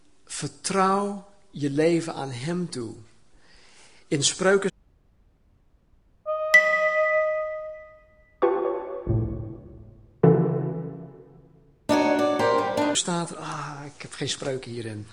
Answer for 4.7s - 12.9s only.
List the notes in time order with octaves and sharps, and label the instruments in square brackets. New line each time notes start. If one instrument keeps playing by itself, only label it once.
[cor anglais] D#5
[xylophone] B6
[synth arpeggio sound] F4 G4 B4 A5 C#6
C#5
G1 C#2 A2
C#3 E3 F4 F#4 A4 B4
[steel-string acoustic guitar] D4 D#4 F#4 C#5
D5
G4 A#4 C5
G3
D4 D#4